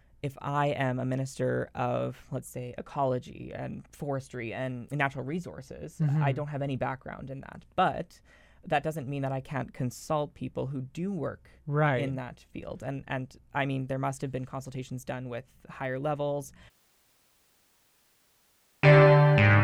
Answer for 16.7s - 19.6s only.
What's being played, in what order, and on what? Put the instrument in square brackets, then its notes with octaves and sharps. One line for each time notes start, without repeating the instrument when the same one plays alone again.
[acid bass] D3 [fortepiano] G4 D5
[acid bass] G#2